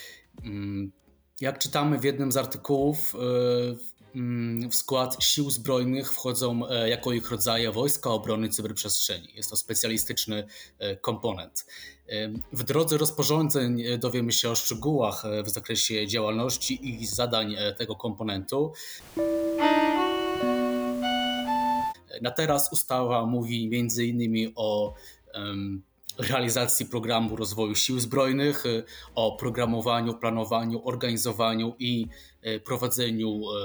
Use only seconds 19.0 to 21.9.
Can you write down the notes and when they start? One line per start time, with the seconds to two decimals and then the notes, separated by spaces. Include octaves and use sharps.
19.17 E4 D5
19.59 D4 D#4
19.98 F#4
20.41 B3 D5
21.03 F#5
21.47 A5